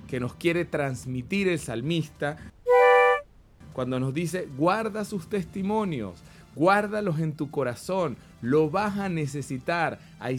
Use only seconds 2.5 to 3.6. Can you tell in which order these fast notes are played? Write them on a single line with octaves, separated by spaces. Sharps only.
B4 G5 D5